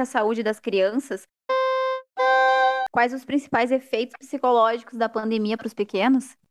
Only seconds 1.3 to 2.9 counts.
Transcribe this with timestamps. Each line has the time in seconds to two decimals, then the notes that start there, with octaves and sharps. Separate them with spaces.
1.49 C5
2.20 C5 G5